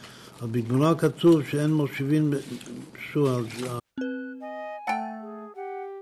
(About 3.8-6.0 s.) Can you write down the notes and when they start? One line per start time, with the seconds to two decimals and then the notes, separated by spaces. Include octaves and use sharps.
3.98 C4 B4 F#6
4.41 D#5 G#5
4.87 A3 F#5 G5 A5 E6 A6
5.21 G#4
5.56 G4 F#5